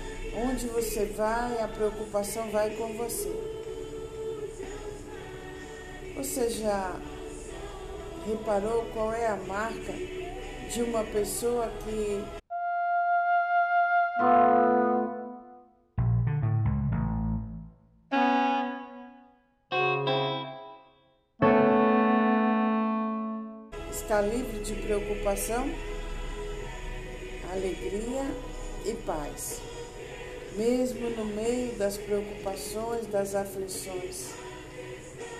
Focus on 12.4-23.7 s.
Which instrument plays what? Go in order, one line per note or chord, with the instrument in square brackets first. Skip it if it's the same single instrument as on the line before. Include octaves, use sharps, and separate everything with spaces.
[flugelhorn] F5
[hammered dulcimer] A2 F4 [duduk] B3
[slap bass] A#1
D3
A2
C#2
A1
[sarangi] B3 [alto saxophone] C#4
[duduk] C#3 [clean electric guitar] F#4 [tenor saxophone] C5
[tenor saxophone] C4 [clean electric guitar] E4
[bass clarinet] A3 [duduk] B3 [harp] C#4 A4 C#5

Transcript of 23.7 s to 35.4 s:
está livre de preocupação? Alegria e paz, mesmo no meio das preocupações, das aflições.